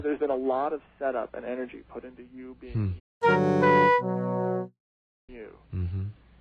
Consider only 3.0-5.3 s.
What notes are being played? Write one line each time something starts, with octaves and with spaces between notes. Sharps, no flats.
G2 D3 F#3 A#4
B4
B2 F#3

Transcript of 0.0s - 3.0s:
So there's been a lot of setup and energy put into you being Hmm.